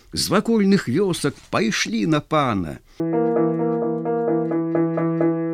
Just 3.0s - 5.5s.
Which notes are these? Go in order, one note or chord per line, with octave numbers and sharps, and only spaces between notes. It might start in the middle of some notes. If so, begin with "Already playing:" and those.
Already playing: E3
A#3
E3
A#3
E3
A#3
E3
E3
E3
E3
E3